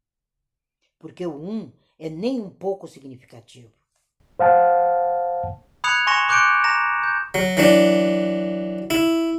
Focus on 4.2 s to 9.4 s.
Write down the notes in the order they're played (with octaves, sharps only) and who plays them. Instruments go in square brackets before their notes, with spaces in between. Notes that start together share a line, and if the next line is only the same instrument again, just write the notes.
[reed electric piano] C5 F5 F#5 A5
[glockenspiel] B5 D#6 F#6 G#6 C#7 F7
G#5 C6 C#6 A#6 C#7 E7
C6 D6 F#6 G6 C#7 D7
A#5 A#6 E7
G6
[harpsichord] F#3
E3 F#3 D4
E4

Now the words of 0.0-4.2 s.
Porque o 1 é nem um pouco significativo.